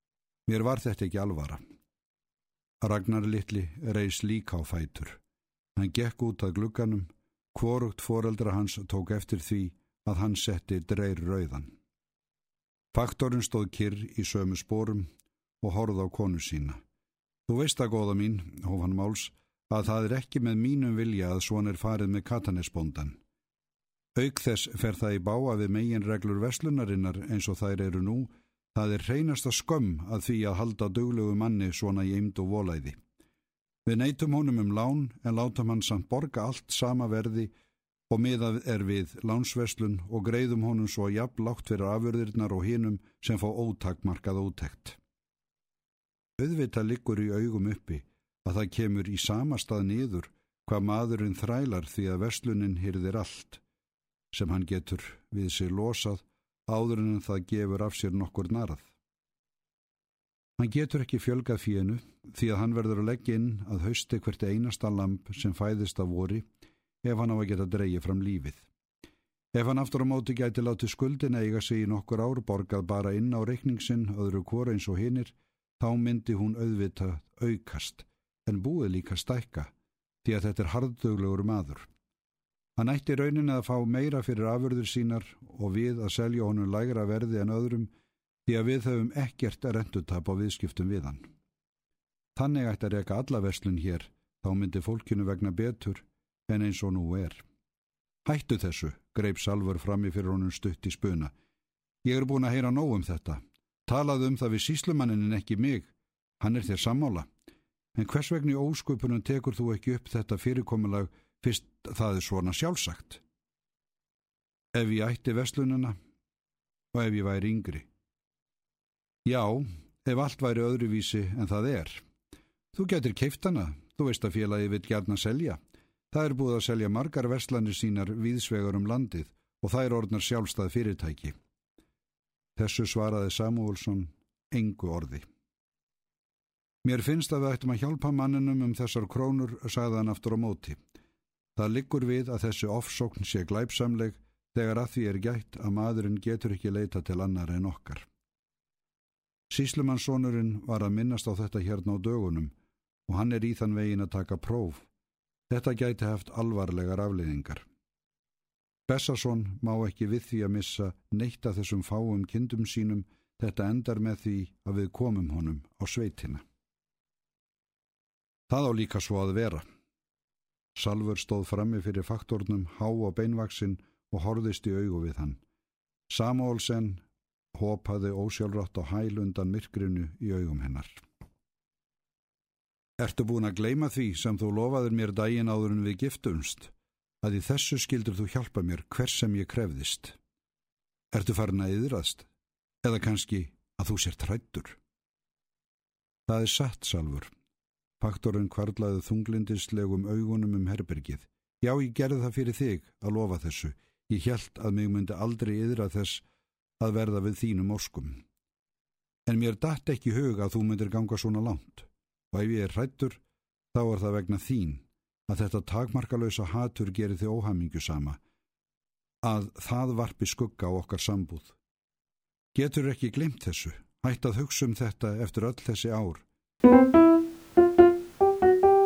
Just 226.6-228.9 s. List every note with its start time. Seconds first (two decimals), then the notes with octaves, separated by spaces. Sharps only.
226.64 B3
226.72 C4
226.94 E4
227.57 F4
227.78 F4
228.21 G4
228.42 F#4
228.63 G4